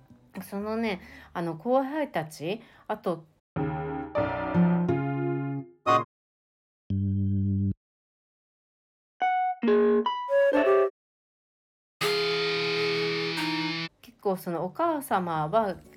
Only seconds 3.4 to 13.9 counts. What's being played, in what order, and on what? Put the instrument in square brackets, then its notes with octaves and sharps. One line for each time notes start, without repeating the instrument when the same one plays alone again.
[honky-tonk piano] D#2 C#3
B1 F#2 D5
[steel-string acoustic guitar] F3
[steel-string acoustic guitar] C#3 [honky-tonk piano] F4
[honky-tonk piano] A#2 C#3 C6 [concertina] F#4 D#5 D#6
[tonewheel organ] G2
[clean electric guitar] F#5
A#3 G#4
B5
[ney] C#5
[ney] D4 [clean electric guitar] C5 C#5 E5
[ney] G4
[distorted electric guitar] E3 F5 [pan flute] G#4
[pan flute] D#4